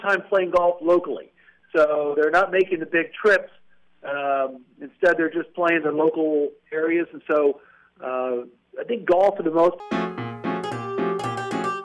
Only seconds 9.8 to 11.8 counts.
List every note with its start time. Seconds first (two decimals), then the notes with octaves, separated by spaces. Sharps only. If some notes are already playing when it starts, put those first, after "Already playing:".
Already playing: G#4
9.91 F3 A3 C#4 F#4
10.18 A#2
10.44 F3 A3 C#4 F#4
10.64 G#4
10.71 A#2 G4
10.98 F3 A3 C#4 F#4
11.19 G#4
11.24 A#2 G4
11.37 G4
11.51 F3 A3 C#4 F#4 G#4
11.64 G4